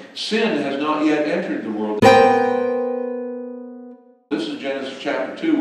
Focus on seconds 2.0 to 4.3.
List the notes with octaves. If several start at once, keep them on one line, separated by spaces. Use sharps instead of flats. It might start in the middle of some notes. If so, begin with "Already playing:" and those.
B3 A#4 C5 D#5 G5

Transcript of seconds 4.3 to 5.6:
This is Genesis chapter 2.